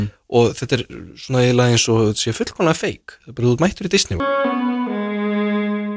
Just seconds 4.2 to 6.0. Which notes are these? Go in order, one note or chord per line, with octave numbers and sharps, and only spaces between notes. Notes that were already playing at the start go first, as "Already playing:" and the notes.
Already playing: C#4
B3
G#3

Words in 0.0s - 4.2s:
Og þetta er svona eiginlega eins og þetta sé fullkomlega feik, það er bara ert mættur í Disney